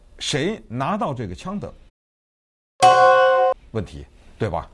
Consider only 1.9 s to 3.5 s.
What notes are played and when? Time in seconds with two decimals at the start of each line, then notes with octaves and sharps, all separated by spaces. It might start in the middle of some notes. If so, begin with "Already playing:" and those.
2.82 F#4 C5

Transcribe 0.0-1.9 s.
谁拿到这个枪的